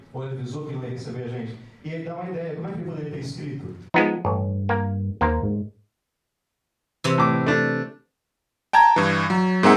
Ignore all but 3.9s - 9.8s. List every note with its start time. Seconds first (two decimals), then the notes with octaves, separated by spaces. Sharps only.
3.94 F3 G#3 B3 D#4
4.25 A1 G2
4.69 A#3
5.21 D#2 A#3 A#4 C5
5.43 G#2
7.04 C3 E3
7.18 A2 D6
7.46 A3 D4
8.73 G5 A5 A#5 G#6
8.96 G2 E3
9.30 F#3
9.63 G#2 A#3 C4 G#4 E5 F#5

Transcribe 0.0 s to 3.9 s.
Ou ele avisou que não ia receber a gente? E aí dá uma ideia, como é que ele poderia ter escrito?